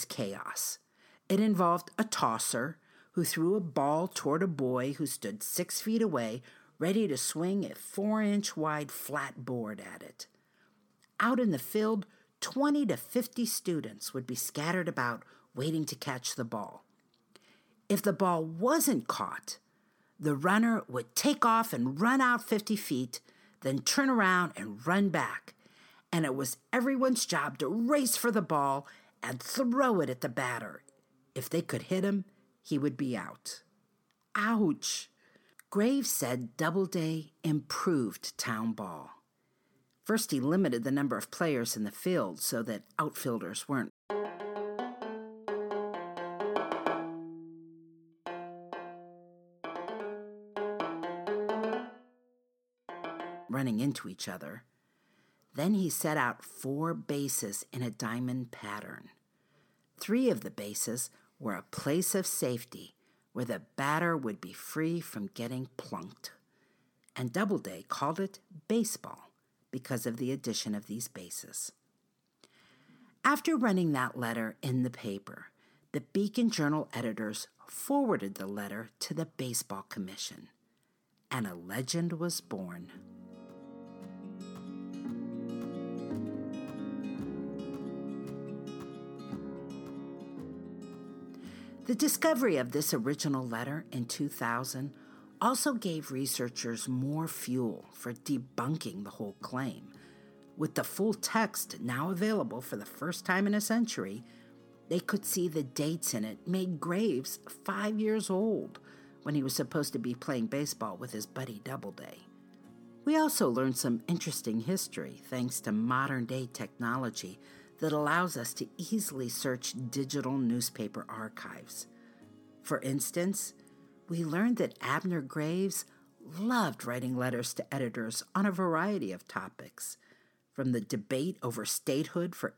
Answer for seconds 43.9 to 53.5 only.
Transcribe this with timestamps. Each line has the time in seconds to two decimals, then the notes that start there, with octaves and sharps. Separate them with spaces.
44.10 G#3
44.25 F3
44.40 G#3
44.56 G#3
44.79 B3
45.02 A3
45.48 G#3
45.71 G#3
45.94 F3
46.17 F3
46.40 G#3
46.56 E3
46.72 E3
46.86 E3
48.26 F3
48.73 F3
49.64 E3
49.75 F3
49.88 A3
50.00 G#3
50.56 G#3
50.80 E3
51.03 F3
51.27 G#3
51.49 A3
51.63 A3
51.73 B3
52.89 F3
53.04 E3
53.20 F3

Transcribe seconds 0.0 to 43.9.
chaos. It involved a tosser who threw a ball toward a boy who stood six feet away, ready to swing a four inch wide flat board at it. Out in the field, 20 to 50 students would be scattered about waiting to catch the ball. If the ball wasn't caught, the runner would take off and run out 50 feet, then turn around and run back. And it was everyone's job to race for the ball and throw it at the batter. If they could hit him, he would be out. Ouch! Graves said Doubleday improved town ball. First, he limited the number of players in the field so that outfielders weren't